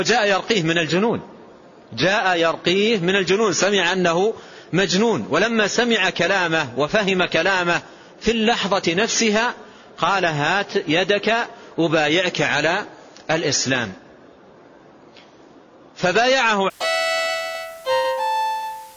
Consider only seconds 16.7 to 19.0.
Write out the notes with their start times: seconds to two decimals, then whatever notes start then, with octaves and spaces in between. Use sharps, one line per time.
16.81 E5 F#5
17.85 C5 A#5
18.18 A5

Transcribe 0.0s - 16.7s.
جاء يرقيه من الجنون. جاء يرقيه من الجنون. سمع أنه مجنون. ولما سمع كلامه وفهم كلامه في اللحظة نفسها قال هات يدك أبايعك على الإسلام. فبايعه